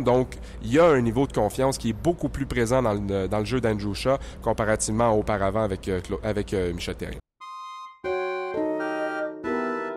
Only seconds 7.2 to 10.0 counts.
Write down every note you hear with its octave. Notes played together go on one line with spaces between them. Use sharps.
C6 D#6
F#4 C#5 F#5 G5 C6
D#4 A4 D#5
G4 F6
B3 E4 G4 A#4 B4 E5 A5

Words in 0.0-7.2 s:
Donc, il y a un niveau de confiance qui est beaucoup plus présent dans le, dans le jeu d'Andrew Shaw comparativement auparavant avec, euh, avec euh, Michel Terrien.